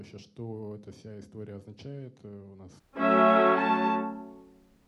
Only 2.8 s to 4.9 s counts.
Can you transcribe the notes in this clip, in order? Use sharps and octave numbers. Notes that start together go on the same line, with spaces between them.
F#3 A3 C#4 E5
A5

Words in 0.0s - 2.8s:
вообще, что эта вся история означает у нас